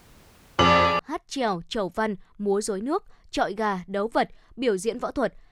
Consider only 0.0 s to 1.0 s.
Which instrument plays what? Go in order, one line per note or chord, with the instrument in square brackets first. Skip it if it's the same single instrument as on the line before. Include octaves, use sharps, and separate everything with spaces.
[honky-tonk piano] F2 F#7 [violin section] G#4 D5 [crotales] D6